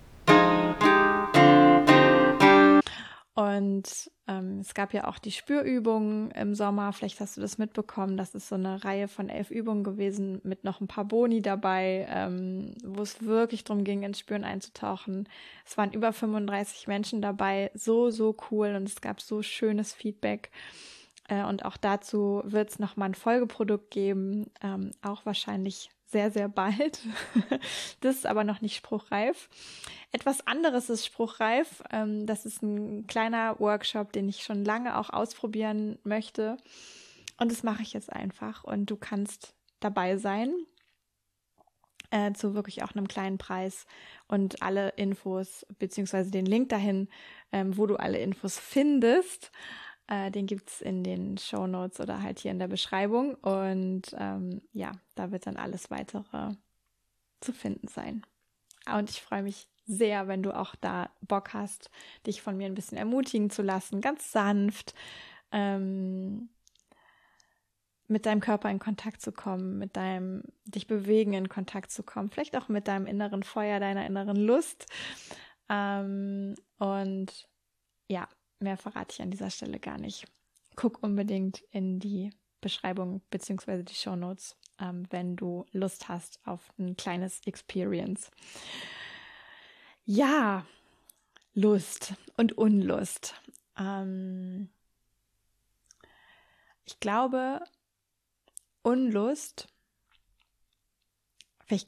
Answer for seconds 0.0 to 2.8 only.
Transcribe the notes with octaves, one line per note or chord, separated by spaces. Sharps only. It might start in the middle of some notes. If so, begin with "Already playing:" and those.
F3 G#3 D#4 G#4
G#3 D#4 G4
D3 F3 C4 F4
D3 F3 C4 D#4 G4
G3 D4 G4